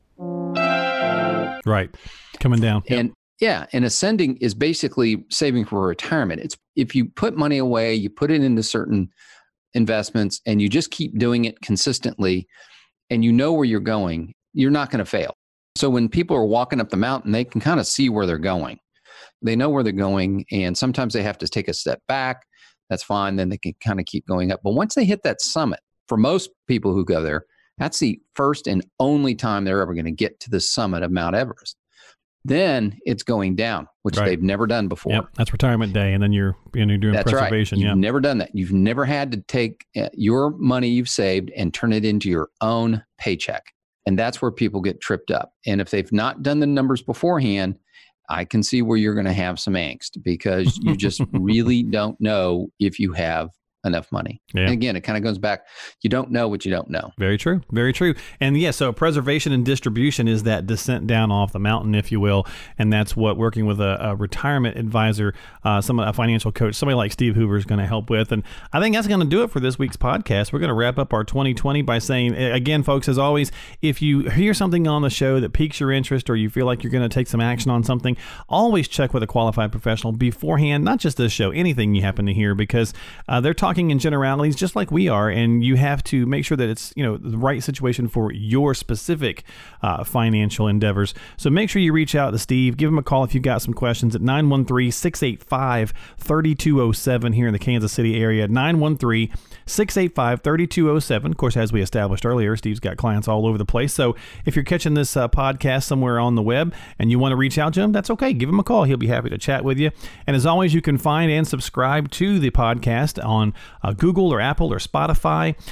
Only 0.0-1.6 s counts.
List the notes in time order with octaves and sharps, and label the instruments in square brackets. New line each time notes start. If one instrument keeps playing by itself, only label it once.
[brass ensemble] F3 C#4
[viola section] C4 F5 G5 [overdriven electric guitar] E5
[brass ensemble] A2 D#3 F3